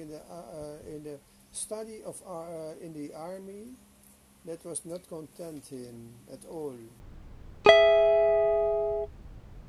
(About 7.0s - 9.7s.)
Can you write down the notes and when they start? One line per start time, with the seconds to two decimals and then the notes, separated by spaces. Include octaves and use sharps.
7.66 G#4 E5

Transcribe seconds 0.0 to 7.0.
in the uh, uh, in the study of uh, in the army that was not content him at all.